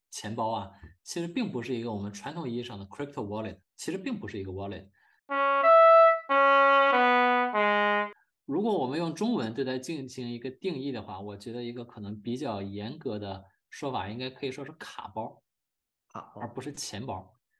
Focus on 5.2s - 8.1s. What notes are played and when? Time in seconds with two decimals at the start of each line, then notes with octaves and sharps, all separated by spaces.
5.30 C#4
5.63 E5
6.31 C#4
6.93 B3
7.54 G#3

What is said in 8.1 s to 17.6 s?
如果我们用中文对它进行一个定义的话，我觉得一个可能比较严格的说法，应该可以说是卡包，卡而不是钱包。